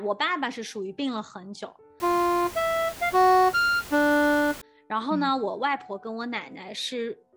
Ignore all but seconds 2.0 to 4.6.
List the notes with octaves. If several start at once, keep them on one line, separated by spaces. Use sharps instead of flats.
F4
E5
F5
F#4
F6
D4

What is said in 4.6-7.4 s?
然后呢，我外婆跟我奶奶是。